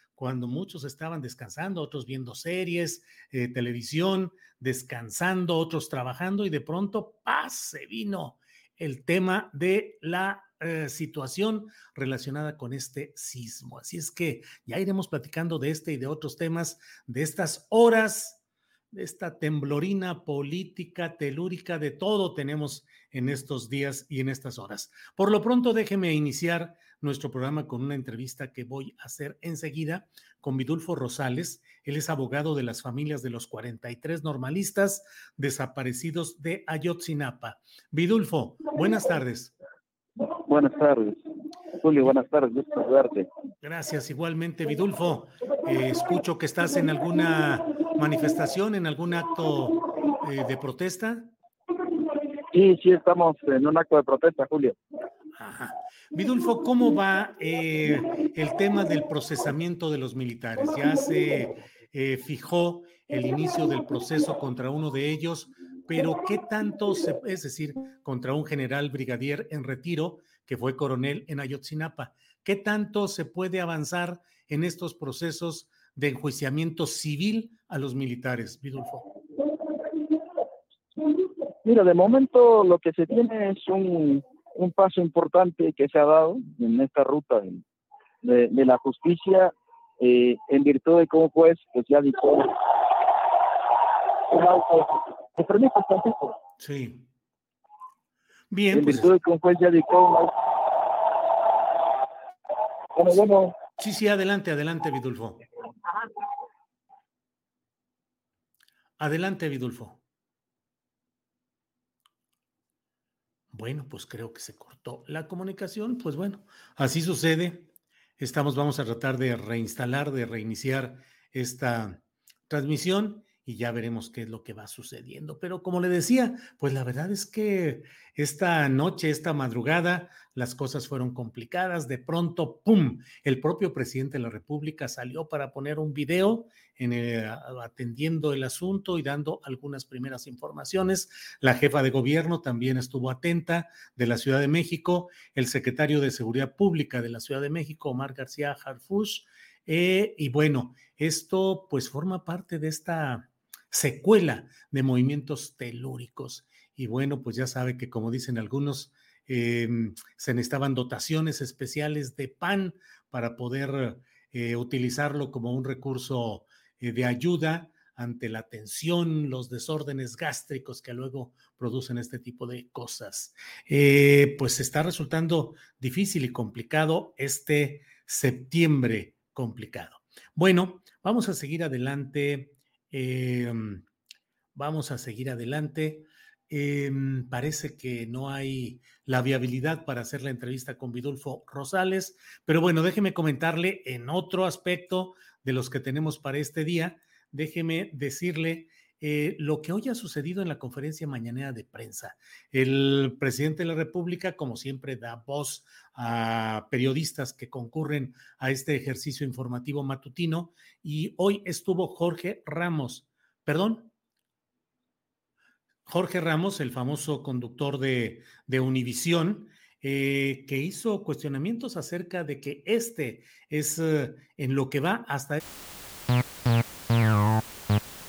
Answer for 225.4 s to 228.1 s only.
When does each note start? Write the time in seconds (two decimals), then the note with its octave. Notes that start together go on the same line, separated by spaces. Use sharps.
226.09 B2
226.46 B2
226.49 A#2
226.90 A#2
227.02 A2
227.14 G#2
227.26 A2
227.70 G#2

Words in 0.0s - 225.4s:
Cuando muchos estaban descansando, otros viendo series, eh, televisión, descansando, otros trabajando y de pronto, ¡paz! se vino el tema de la eh, situación relacionada con este sismo. Así es que ya iremos platicando de este y de otros temas, de estas horas, de esta temblorina política, telúrica, de todo tenemos en estos días y en estas horas. Por lo pronto, déjeme iniciar nuestro programa con una entrevista que voy a hacer enseguida con Vidulfo Rosales. Él es abogado de las familias de los 43 normalistas desaparecidos de Ayotzinapa. Vidulfo, buenas tardes. Buenas tardes. Julio, buenas tardes, gusto verte. Gracias, igualmente, Vidulfo. Eh, escucho que estás en alguna manifestación, en algún acto eh, de protesta. Sí, sí, estamos en un acto de protesta, Julio. Ajá. Vidulfo, ¿cómo va eh, el tema del procesamiento de los militares? Ya se fijó el inicio del proceso contra uno de ellos, pero ¿qué tanto, se, es decir, contra un general brigadier en retiro, que fue coronel en Ayotzinapa. ¿Qué tanto se puede avanzar en estos procesos de enjuiciamiento civil a los militares, Vidulfo? Mira, de momento lo que se tiene es un, paso importante que se ha dado en esta ruta de, la justicia eh, en virtud de cómo juez pues ya dijo un auto. ¿Me permites Sí. Bien, en pues virtud de que un juez ya dictó Bueno, bueno. Sí, sí, adelante, adelante, Vidulfo. Adelante, Vidulfo. Bueno, pues creo que se cortó la comunicación. Pues bueno, así sucede. Estamos, vamos a tratar de reinstalar, de reiniciar esta transmisión y ya veremos qué es lo que va sucediendo. Pero como le decía, pues la verdad es que esta noche, esta madrugada, las cosas fueron complicadas. De pronto, ¡pum! El propio presidente de la República salió para poner un video en atendiendo el asunto y dando algunas primeras informaciones. La jefa de gobierno también estuvo atenta de la Ciudad de México. El secretario de Seguridad Pública de la Ciudad de México, Omar García Harfush. Eh, y bueno, esto pues forma parte de esta secuela de movimientos telúricos. Y bueno, pues ya sabe que como dicen algunos, em, se necesitaban dotaciones especiales de pan para poder eh, utilizarlo como un recurso eh, de ayuda ante la tensión, los desórdenes gástricos que luego producen este tipo de cosas. Eh, pues está resultando difícil y complicado este septiembre complicado. Bueno, vamos a seguir adelante. Em, vamos a seguir adelante. Em, parece que no hay la viabilidad para hacer la entrevista con Vidulfo Rosales, pero bueno, déjeme comentarle en otro aspecto de los que tenemos para este día, déjeme decirle eh, lo que hoy ha sucedido en la conferencia mañanera de prensa. El presidente de la República, como siempre, da voz a periodistas que concurren a este ejercicio informativo matutino y hoy estuvo Jorge Ramos, perdón, Jorge Ramos, el famoso conductor de, de Univisión, eh, que hizo cuestionamientos acerca de que este es, eh, en lo que va hasta